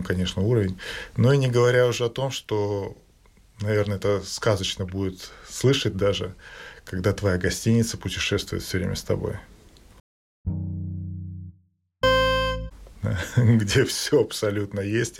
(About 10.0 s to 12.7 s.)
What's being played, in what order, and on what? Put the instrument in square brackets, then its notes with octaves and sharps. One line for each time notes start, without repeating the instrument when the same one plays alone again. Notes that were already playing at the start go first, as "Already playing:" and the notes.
[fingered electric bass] F#2 D#3
[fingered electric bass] A1 C4 [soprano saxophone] C5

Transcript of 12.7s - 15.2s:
где все абсолютно есть,